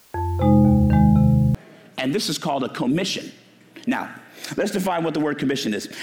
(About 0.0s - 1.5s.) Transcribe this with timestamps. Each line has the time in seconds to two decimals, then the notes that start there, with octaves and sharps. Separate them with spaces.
0.14 F2
0.39 C3 G#3 D#4
0.65 D#2
0.90 D#3 G#3
1.16 C3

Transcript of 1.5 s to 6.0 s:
And this is called a commission. Now, let's define what the word commission is.